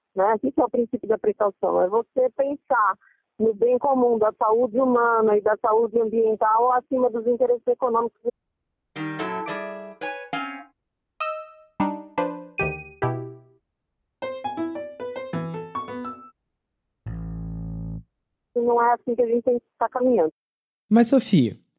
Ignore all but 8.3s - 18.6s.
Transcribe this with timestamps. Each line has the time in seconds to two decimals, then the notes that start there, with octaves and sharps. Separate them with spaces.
8.96 D#3 G3
9.19 F#2 A#2 F#3 E4 A4
9.47 G3 G#4 D5 E5
10.01 B4 C#5 G#5
10.33 C4 C#4 F5 G#5
11.20 D#5 E6
11.80 G3 D4 D#4
12.18 F3 D4 B4 C5
12.58 D2 D#3 G4 D#7
13.02 B2 E4 G4
14.22 C5
14.44 G#5
14.57 E4
14.75 D5
15.00 B4
15.16 C5
15.33 E3
15.54 A4
15.75 C#6
15.88 B3
16.05 E6
17.07 A1